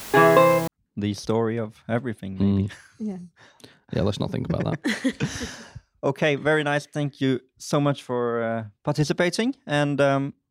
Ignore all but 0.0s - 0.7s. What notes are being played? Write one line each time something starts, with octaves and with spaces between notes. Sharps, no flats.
C3 E3 G#4
C5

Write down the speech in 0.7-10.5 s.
the story of everything, maybe. Mm. Yeah. Yeah, let's not think about that. Okay, very nice. Thank you so much for uh, participating and um,